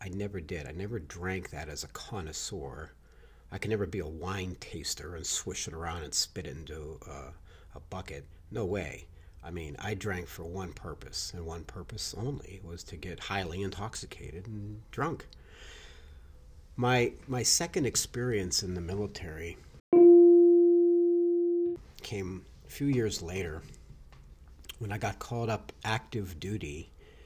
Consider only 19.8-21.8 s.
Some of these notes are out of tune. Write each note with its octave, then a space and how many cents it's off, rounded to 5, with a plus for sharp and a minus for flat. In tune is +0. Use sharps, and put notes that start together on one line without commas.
F4 -15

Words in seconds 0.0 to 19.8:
I never did. I never drank that as a connoisseur. I can never be a wine taster and swish it around and spit it into a, a bucket. No way. I mean, I drank for one purpose, and one purpose only was to get highly intoxicated and drunk. My my second experience in the military